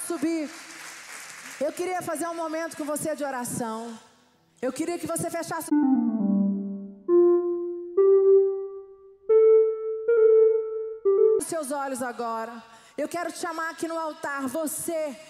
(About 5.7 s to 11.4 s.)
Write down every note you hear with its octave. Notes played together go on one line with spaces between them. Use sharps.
D4
C4
A#3
A3
G3
F4
G4
A4
A#4
A4
G4
A4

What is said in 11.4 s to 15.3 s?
os seus olhos agora. Eu quero te chamar aqui no altar, você